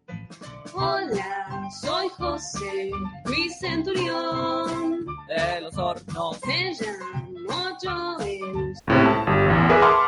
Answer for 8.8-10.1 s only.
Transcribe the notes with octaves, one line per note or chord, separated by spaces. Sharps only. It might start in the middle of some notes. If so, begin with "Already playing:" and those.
C#2 A2 C3
A5
G1 G4
A1 E2
G#4 A#4 B4 E5 D6
F#5 A5 B5 C6 D6 F6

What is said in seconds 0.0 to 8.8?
Hola, soy José Luis Centurión. De los hornos. Me llamo Joel,